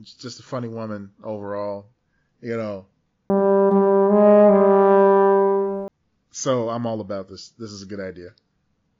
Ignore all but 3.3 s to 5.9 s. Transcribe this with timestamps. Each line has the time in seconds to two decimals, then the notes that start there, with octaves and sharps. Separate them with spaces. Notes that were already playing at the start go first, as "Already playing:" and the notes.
Already playing: G3
3.71 G3
4.10 G#3
4.49 G3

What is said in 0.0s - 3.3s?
just a funny woman overall. You know,